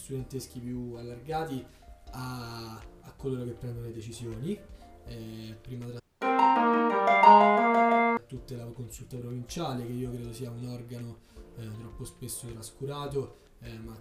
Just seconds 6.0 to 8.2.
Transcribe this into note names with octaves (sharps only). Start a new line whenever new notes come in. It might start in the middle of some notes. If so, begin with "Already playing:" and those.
C4 A#4
A#5
A#3 D#4
D#4
G3 A#4
F5
G#3 A#5
F5
A#3 F5
F5
F5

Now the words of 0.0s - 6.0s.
studenteschi più allargati a, a coloro che prendono le decisioni. Eh, prima tra